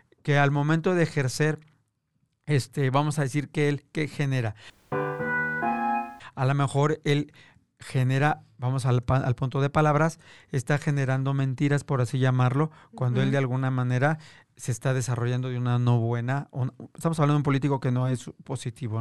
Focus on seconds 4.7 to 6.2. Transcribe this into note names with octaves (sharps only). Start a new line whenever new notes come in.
D3 G4 B4
D#2 B4
A#3 C4 F4 G#5